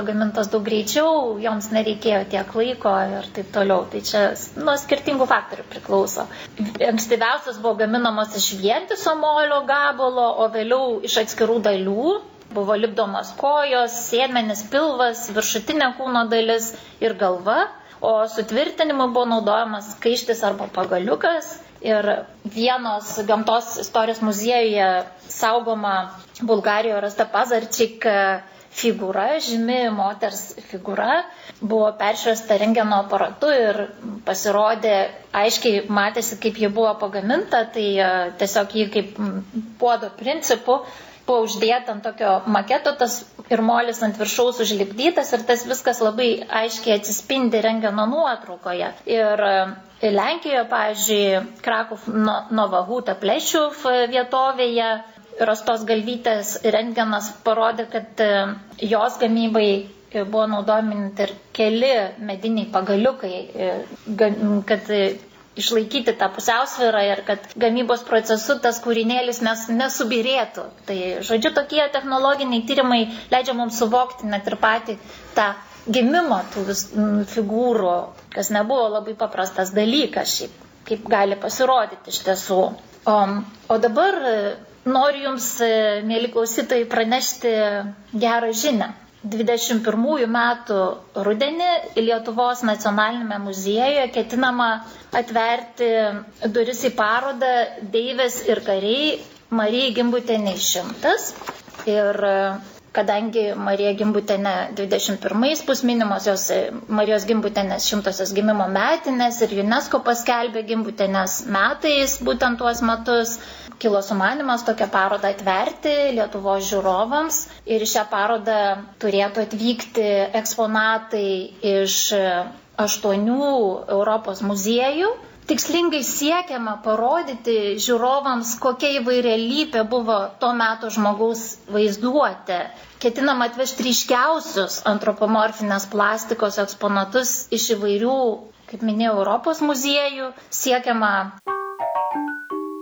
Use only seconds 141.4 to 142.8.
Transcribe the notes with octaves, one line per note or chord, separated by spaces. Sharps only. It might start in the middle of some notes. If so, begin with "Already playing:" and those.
G4 G5 C#6 D6 G6
D5 E5 F5 G5 A#5
D5 F#5 A#5 C#6
D4 G5 A5
F#6
D#4 G4 C#6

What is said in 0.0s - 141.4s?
pagamintas daug greičiau, joms nereikėjo tiek laiko ir taip toliau. Tai čia nuo skirtingų faktorių priklauso. Ankstyviausias buvo gaminamas iš vientiso molio gabalo, o vėliau iš atskirų dalių. Buvo lipdomas kojos, sėmenis, pilvas, viršutinė kūno dalis ir galva o sutvirtinimui buvo naudojamas kaištis arba pagaliukas. Ir vienos gamtos istorijos muziejuje saugoma Bulgarijoje rasta Pazarčik figūra, žymi moters figūra, buvo peršviesta rengeno aparatu ir pasirodė, aiškiai matėsi, kaip ji buvo pagaminta, tai e, tiesiog jį kaip puodo principu buvo uždėta ant tokio maketo tas ir molis ant viršaus užlipdytas ir tas viskas labai aiškiai atsispindi rengeno nuotraukoje. Ir e, Lenkijoje, pavyzdžiui, Krakov Novahuta Plešiuv vietovėje rastos galvytės rengenas parodė, kad e, jos gamybai buvo naudojami ir keli mediniai pagaliukai, e, kad išlaikyti tą pusiausvyrą ir kad gamybos procesu tas kūrinėlis nes, nesubirėtų. Tai, žodžiu, tokie technologiniai tyrimai leidžia mums suvokti net ir patį tą gimimą tų vis, figūrų, kas nebuvo labai paprastas dalykas, šiaip, kaip gali pasirodyti iš tiesų. O, o dabar e, noriu Jums, e, mėly klausytojai, pranešti gerą žinę. 21 metų rudenį Lietuvos nacionalinėme muziejuje ketinama atverti duris į parodą Deivės ir kariai Marijai Gimbutėnė šimtas. Ir kadangi Marija Gimbutėnė 21 bus minimos jos Marijos Gimbutėnės šimtosios gimimo metinės ir UNESCO paskelbė Gimbutėnės metais būtent tuos metus, kilo sumanimas tokią parodą atverti Lietuvos žiūrovams ir šią parodą turėtų atvykti eksponatai iš aštuonių Europos muziejų. Tikslingai siekiama parodyti žiūrovams, kokia įvairialypė buvo to meto žmogaus vaizduotė. Ketinama atvežti ryškiausius antropomorfinės plastikos eksponatus iš įvairių, kaip minėjau, Europos muziejų. Siekiama